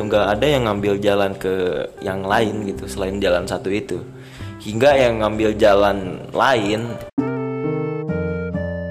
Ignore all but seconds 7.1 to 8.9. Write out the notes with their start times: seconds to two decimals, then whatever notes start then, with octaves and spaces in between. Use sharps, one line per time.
7.18 C3 A4
7.28 A#4
7.37 A4
7.64 D#3
8.08 F2 A#4
8.54 F2 D5